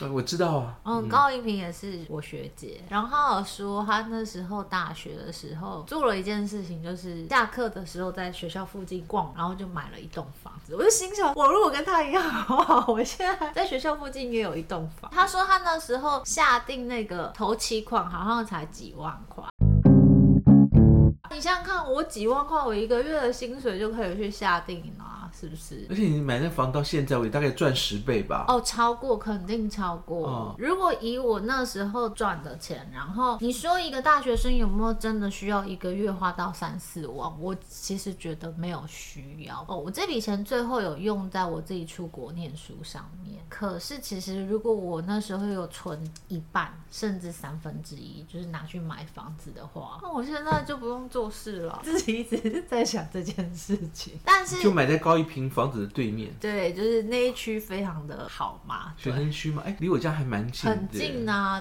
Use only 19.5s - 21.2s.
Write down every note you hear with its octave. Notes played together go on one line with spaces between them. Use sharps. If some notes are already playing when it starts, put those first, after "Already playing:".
G#1
G#1 C#3 G3 C4
C#3 G#3 A3 C#4
F#1 D2 A2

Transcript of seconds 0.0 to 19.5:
嗯，我知道啊。嗯，高怡平也是我学姐。然后他有说，他那时候大学的时候做了一件事情，就是下课的时候在学校附近逛，然后就买了一栋房子。我就心想，我如果跟他一样，好不好？我现在在学校附近也有一栋房。他说他那时候下定那个头期款，好像才几万块。